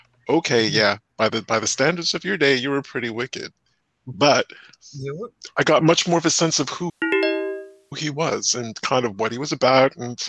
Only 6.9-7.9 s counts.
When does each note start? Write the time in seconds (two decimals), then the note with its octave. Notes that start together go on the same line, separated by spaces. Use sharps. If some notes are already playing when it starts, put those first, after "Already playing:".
7.02 E4
7.12 G4
7.23 D#5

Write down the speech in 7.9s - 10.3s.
he was and kind of what he was about and